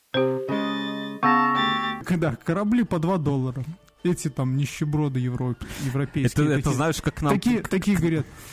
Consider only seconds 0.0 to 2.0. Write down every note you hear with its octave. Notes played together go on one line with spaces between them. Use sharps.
C3 G4 C5
C#3 G#3 D#5 A6
C#3 B3 F5 A5 A#5 C#6 E6 A#6
D2 G4 A6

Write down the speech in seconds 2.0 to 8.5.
Да, корабли по 2 доллара эти там нищеброды Европ, европейские. Это, такие, это знаешь, как нам... Такие, такие говорят,